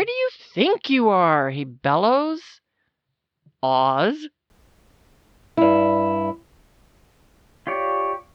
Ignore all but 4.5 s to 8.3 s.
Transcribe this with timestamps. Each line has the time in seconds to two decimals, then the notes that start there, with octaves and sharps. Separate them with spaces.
5.57 G2 E4
7.67 F4 G4 C#5 D5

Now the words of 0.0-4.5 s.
do you think you are? he bellows. Oz,